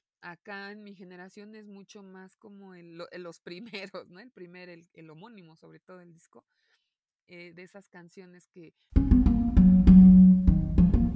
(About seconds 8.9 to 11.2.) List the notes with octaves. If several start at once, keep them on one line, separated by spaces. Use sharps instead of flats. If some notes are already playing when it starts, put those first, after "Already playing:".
C#4
B3
A#3
F#3
F#3
D#3
F3
A#3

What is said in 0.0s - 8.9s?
Acá en mi generación es mucho más como el- lo- los primeros, ¿no? El primer, el, el homónimo, sobre todo el disco, eh, de esas canciones que